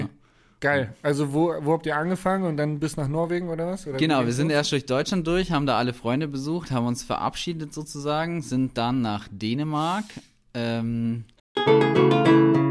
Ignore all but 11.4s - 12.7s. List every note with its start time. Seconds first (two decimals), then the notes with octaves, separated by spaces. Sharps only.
11.57 G#4
11.66 C#3 E3 A3 A4
11.81 G#4
11.95 C#3 E3 A3 F#4
12.11 F4
12.25 C#3 E3 A3 E4
12.54 C#3